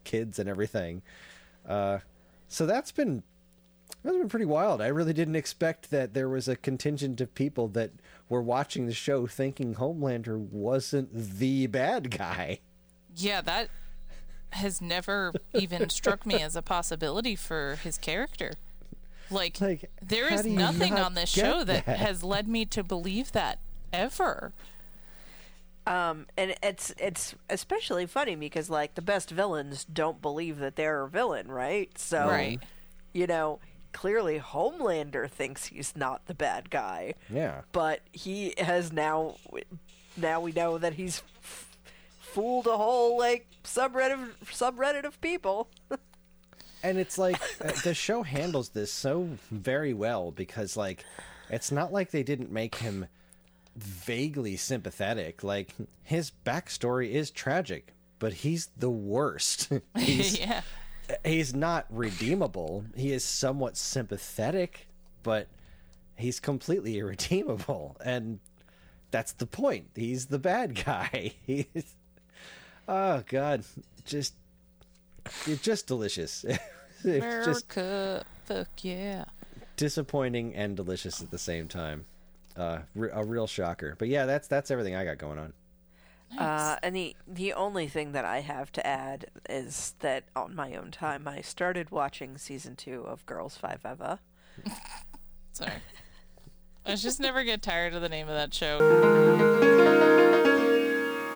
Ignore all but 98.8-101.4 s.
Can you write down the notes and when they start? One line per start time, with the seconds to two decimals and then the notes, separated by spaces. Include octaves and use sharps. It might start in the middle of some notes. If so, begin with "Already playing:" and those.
Already playing: D#3 G#3 A#4
98.90 F3
99.03 G#3
99.15 D#3
99.27 F3
99.38 G#3 A#4
99.54 A#3
99.62 C#4
99.78 F4
99.86 D#4
100.01 D#4
100.18 F4
100.33 D#4
100.45 C#4
100.57 A#3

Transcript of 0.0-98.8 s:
kids and everything. Uh, so that's been that's been pretty wild. I really didn't expect that there was a contingent of people that were watching the show thinking Homelander wasn't the bad guy. Yeah, that has never even struck me as a possibility for his character. Like, Like, there how is do you nothing not on this show that, that? has led me to believe that ever. Um, and it's it's especially funny because like the best villains don't believe that they're a villain, right? So, Right. you know, clearly Homelander thinks he's not the bad guy, Yeah. but he has now now we know that he's f- fooled a whole like subreddit subreddit of people. And it's like uh, the show handles this so very well because like it's not like they didn't make him vaguely sympathetic. Like his backstory is tragic, but he's the worst. he's, yeah. He's not redeemable. He is somewhat sympathetic, but he's completely irredeemable, and that's the point. He's the bad guy. He's oh god, just it's just delicious. it's just America. Fuck yeah. disappointing and delicious at the same time. Uh, a real shocker. But yeah, that's that's everything I got going on. Uh, and the the only thing that I have to add is that on my own time, I started watching season two of Girls Five Eva. Sorry. I just never get tired of the name of that show.